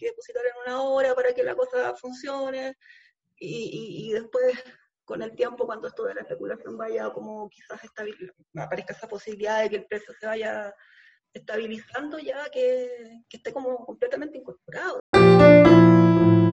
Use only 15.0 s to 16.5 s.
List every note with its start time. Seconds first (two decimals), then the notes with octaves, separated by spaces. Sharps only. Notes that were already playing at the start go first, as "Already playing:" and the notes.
15.13 A#2 F3 G4
15.39 D4
15.65 A#2 F3 E4
16.17 A2 F3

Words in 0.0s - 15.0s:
que depositar en una hora para que la cosa funcione, y, y, después, con el tiempo, cuando esto de la especulación vaya como quizás aparezca esa posibilidad de que el precio se vaya estabilizando ya, que, que esté como completamente incorporado,